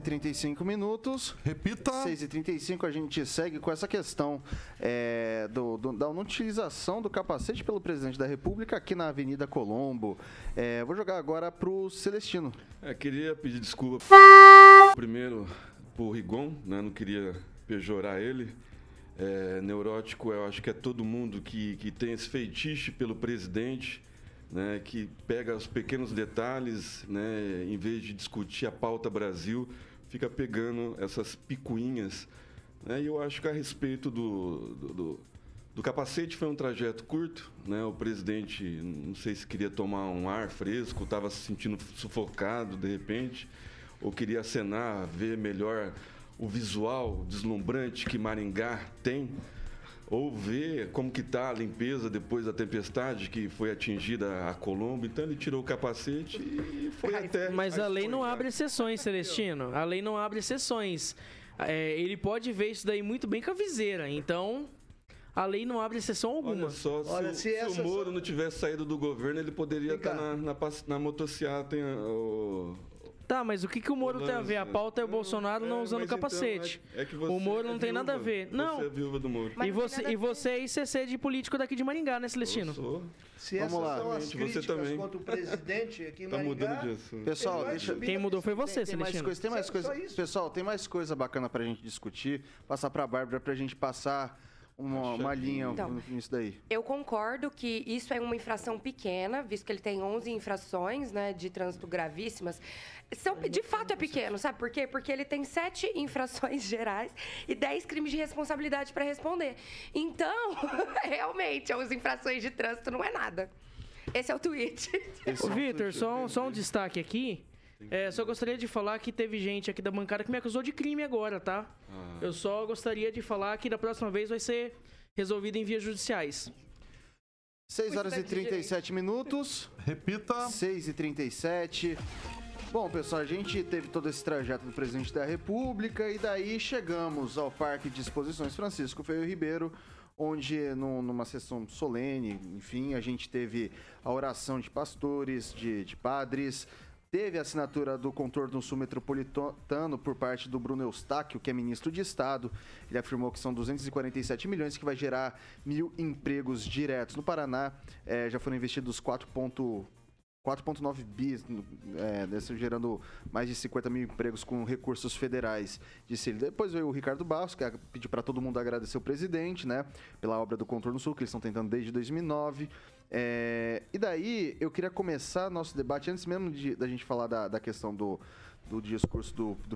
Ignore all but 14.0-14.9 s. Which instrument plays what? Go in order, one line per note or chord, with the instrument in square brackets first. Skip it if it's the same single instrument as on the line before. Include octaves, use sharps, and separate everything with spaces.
[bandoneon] G4